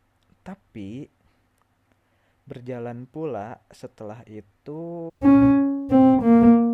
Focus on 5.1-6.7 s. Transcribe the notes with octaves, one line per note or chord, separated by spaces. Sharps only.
C#4
C4
A#3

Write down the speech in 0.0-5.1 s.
Tapi berjalan pula setelah itu